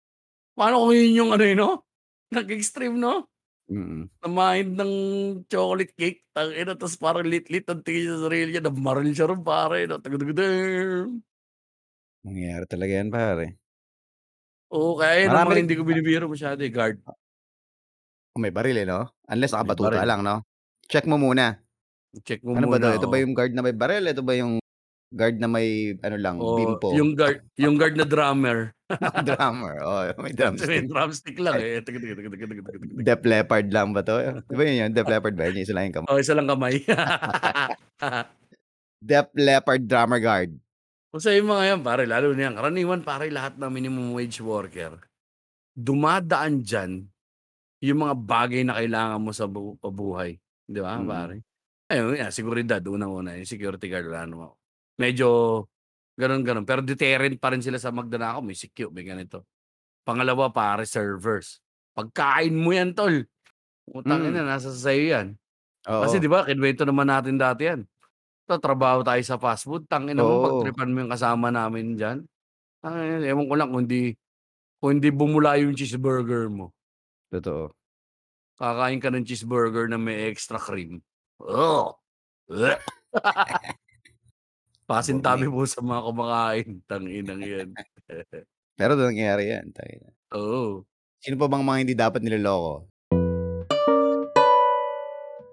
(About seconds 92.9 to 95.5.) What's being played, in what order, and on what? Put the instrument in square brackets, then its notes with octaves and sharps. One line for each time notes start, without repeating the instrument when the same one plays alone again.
[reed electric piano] F2 B4
[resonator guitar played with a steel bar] D5
[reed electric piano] C#4 A#4
[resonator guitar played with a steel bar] B4 [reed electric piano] C#5 D5 A5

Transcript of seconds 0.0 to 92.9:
Paano kung yun yung ano, eh, 'no? Nag-extreme 'no? Mm. Namahid ng chocolate cake, tangina tapos parang liit-liit ang tingin niya sa sarili niya, nabaril siya ron pare 'no, tagadagada. Mangyayari talaga 'yan pare. Oo, kaya yan ang Marami mga rin hindi ko binibiro masyado, eh, guard. May baril, eh, 'no? Unless May nakabatuta baril. lang 'no? Check mo muna. Check mo Ano ba 'to, muna, ito ba oo. yung guard na may baril, ito ba yung guard na may ano lang, Oo, bimpo? yung guard yung guard na drummer. Drummer, oo, may Kasi may drumstick. drumstick lang, eh, tiga, tiga, tiga, tiga, tiga, tiga, tiga. Def Leppard lang ba 'to? 'Di ba yun yun, Def Leppard ba yun, yung isa lang yung kamay? Oo, isa lang kamay. Def Leppard drummer guard. Kung sa yung mga yan pare, lalo na yan, karaniwan pare lahat ng minimum wage worker, dumadaan diyan yung mga bagay na kailangan mo sa bu pabuhay, 'di ba Mm. pare? Ayun nga, seguridad unang-una, yung security guard wala naman. Medyo gano'n-gano'n, pero deterrent pa rin sila sa magnanakaw, may secu, may ganito. Pangalawa pare, servers. Pagkain mo yan tol, putang Mm. ina nasa sa'yo yan. Kasi Oo. 'di ba kinuwento naman natin dati yan. Tatrabaho tayo sa fast food, tangina mo Oo. pagtripan mo yung kasama namin diyan. Tangina, ewan ko lang kung hindi kung hindi bumula yung cheeseburger mo. Totoo. Kakain ka ng cheeseburger na may extra cream. Ugh! Blech! Pasintabi po sa mga kumakain, tanginang yan. Pero nangyayari yan, tangina. Oo. Sino pa bang mga hindi dapat niloloko?